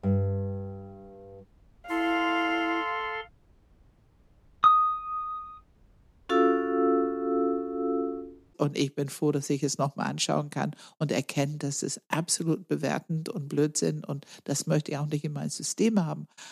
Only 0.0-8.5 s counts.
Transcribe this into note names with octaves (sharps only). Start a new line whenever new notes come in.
G2
E4 A4 F5 C6
D#6
C#4 F4 F#4 A4 F5 E6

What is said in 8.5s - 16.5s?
und ich bin froh, dass ich es nochmal anschauen kann und erkennen, dass es absolut bewertend und Blödsinn und das möchte ich auch nicht in mein System haben.